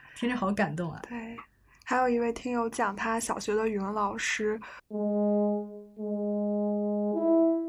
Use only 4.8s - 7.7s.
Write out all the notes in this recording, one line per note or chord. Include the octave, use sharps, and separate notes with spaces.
G#3
G#3
E4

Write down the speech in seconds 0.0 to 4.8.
听着好感动啊！对。还有一位听友讲，他小学的语文老师